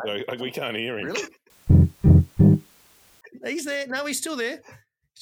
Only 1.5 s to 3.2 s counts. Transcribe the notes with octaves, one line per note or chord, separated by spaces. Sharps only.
F2 C3 D#3 G3
F2 C3 D#3 G3
G#2 D#3 G3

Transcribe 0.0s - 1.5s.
mate. No, we can't hear him. Really?